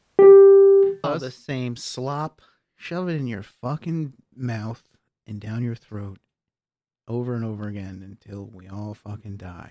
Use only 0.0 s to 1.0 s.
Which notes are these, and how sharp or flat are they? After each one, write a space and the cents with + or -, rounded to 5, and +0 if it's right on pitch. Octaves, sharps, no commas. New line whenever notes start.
G4 +5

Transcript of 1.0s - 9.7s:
all does? the same slop. Shove it in your fucking mouth and down your throat, over and over again until we all fucking die.